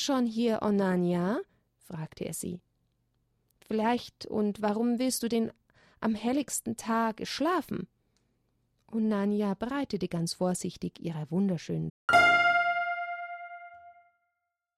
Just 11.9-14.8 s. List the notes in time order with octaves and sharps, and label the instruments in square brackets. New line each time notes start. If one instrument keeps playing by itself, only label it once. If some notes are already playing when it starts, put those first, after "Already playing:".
[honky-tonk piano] F5 F6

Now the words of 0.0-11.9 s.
schon hier, Onania? fragte er sie. Vielleicht, und warum willst du denn am helligsten Tag schlafen? Onania breitete ganz vorsichtig ihre wunderschönen